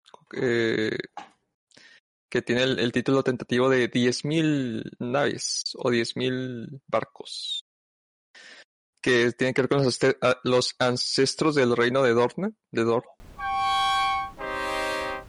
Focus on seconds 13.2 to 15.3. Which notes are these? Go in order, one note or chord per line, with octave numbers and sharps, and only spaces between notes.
G5 C#6
C4 D#4 G4 C5 C#5 D#5